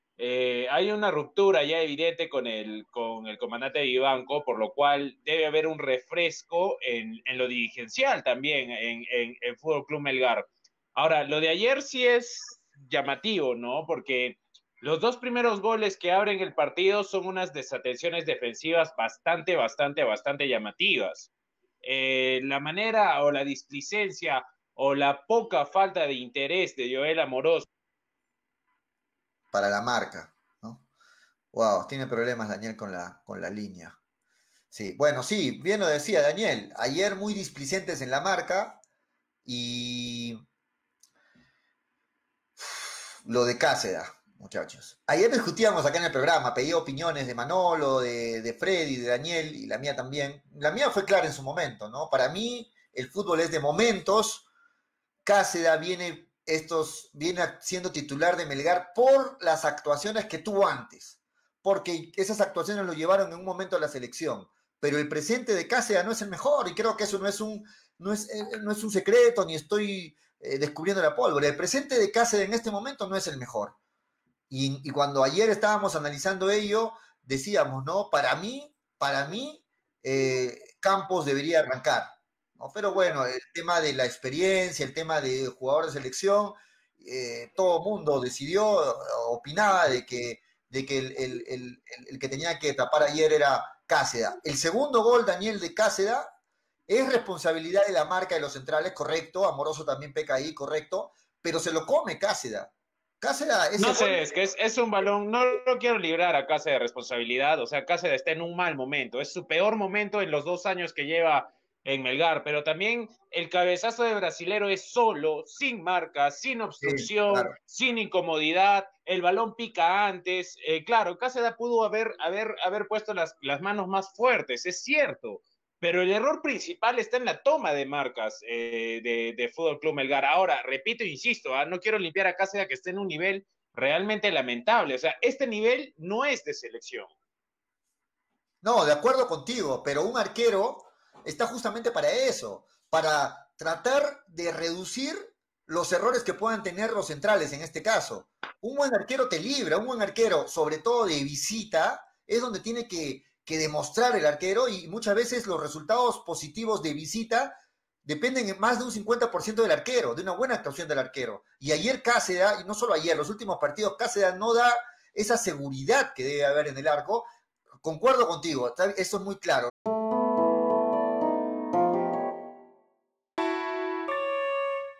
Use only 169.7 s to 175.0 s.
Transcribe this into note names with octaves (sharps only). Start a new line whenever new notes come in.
A3
B3
E3
A3
D5
D#4
F3
G4
C#5
E4 F#4 A5
C#5 D6 A6